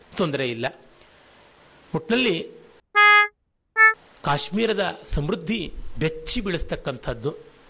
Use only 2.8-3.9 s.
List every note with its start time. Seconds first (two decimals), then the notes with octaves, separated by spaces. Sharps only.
2.96 G#4
3.78 A4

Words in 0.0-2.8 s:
ತೊಂದರೆ ಇಲ್ಲ. ಒಟ್ಟಿನಲ್ಲಿ